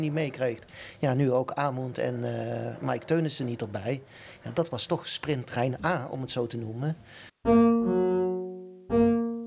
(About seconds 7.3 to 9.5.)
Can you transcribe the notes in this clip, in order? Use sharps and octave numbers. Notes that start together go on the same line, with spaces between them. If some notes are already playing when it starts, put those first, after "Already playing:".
A#3
F#3
A#3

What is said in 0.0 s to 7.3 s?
niet meekreeg. Ja, nu ook Amund en eh, Mike Teunissen niet erbij. Ja, dat was toch sprinttrein A, om het zo te noemen.